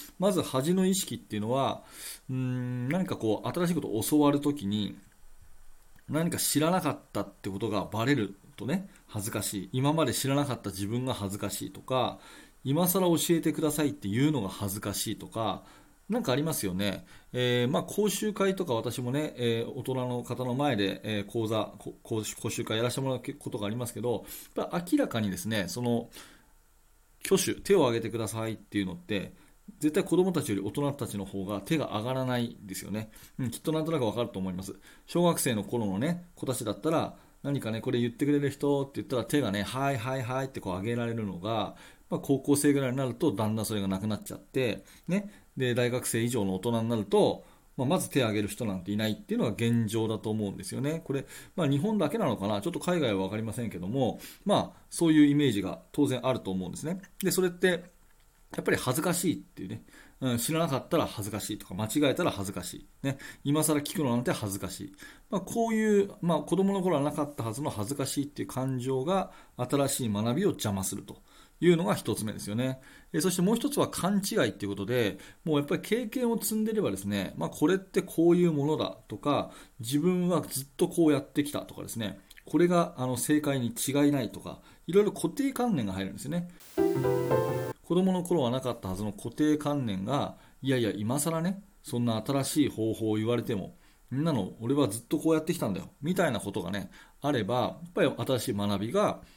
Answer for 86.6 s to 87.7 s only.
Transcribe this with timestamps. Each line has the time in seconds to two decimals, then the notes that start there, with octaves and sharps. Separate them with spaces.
86.77 F3 E4 G4
86.95 C3
87.04 G4 B4
87.13 F3
87.31 B2 A4 C5
87.48 B2